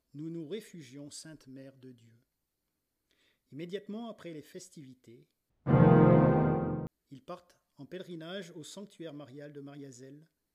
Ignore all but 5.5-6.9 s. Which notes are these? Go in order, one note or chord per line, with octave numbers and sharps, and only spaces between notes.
F1 E2 D#3 F3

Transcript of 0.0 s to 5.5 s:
nous nous réfugions, Sainte Mère de Dieu. Immédiatement après les festivités,